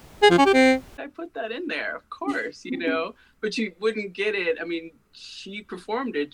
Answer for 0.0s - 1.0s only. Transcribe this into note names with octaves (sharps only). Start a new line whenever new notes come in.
G#4
F3
C#4
G4
C4